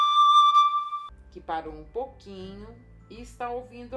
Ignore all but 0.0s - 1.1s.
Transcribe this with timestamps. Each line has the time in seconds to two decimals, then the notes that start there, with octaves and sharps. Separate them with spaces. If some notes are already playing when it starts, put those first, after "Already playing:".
Already playing: D6
0.54 D6